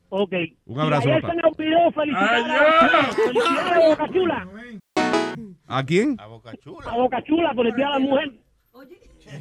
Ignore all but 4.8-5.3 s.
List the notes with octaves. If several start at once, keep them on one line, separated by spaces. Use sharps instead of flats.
B2 F#3 A3 D#4 F#4
E4 G#4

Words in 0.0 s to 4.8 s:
Ok. Un abrazo, Y ayer papá. se me olvidó felicitar a, felicitar a Boca Chula.